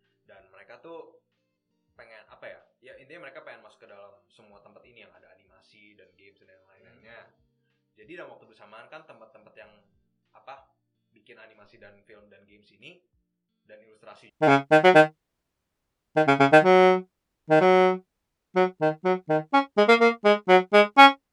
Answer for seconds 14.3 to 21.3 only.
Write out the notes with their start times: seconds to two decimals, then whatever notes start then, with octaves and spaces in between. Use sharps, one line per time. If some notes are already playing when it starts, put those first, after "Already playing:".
14.42 D#3
14.48 C#3
14.72 D#3
14.84 F#3
14.95 D#3
16.16 D#3
16.28 C#3
16.40 C#3
16.53 D#3
16.64 F#3
17.50 D#3
17.61 F#3
18.56 F#3
18.81 D#3
19.05 F#3
19.29 D#3
19.53 C#4
19.78 G#3
19.88 A#3
20.01 A#3
20.25 G#3
20.49 F#3
20.73 G#3
20.98 C#4